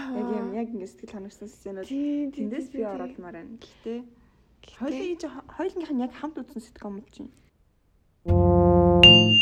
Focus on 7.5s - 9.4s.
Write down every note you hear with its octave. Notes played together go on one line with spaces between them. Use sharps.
C#2 F#2 F3
A2 D#3 F7